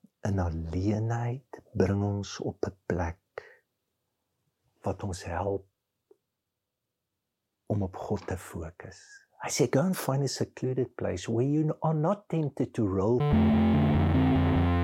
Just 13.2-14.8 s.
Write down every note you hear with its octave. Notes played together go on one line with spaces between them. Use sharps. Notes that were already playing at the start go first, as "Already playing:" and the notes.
Already playing: D3
F2 A3
F2
D3
F2
D3 C4
F2
F2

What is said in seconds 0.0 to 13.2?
en alleenheid bring ons op 'n plek wat ons help om op God te fokus. I say go and find a secluded place where you are not tempted to role